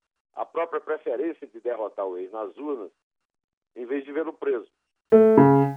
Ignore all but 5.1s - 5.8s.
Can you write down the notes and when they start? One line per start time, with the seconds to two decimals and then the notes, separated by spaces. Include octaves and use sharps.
5.12 A3
5.37 C#3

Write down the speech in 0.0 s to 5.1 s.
a própria preferência de derrotar o ex nas urnas, em vez de vê-lo preso.